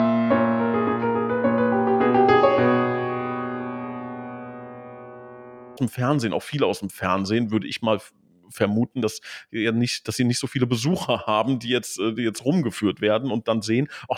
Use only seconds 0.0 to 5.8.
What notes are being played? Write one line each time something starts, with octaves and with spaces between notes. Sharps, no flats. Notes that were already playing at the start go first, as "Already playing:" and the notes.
Already playing: A#2 E5
A#2 C#5
A#4
G#4
A#2 G#4
A#4
G#4
B4
A#2 C#5
B4
G4
G4
B2 G#4
G4
G#4
C#5
B2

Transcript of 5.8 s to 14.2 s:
dem Fernsehen, auch viele aus dem Fernsehen, würde ich mal vermuten, dass ja nicht, dass sie nicht so viele Besucher haben, die jetzt, äh, die jetzt rumgeführt werden und dann sehen, ach,